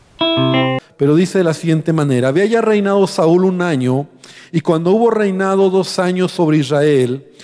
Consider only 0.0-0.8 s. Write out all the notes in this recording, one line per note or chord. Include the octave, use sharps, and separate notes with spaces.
E4
C3
C4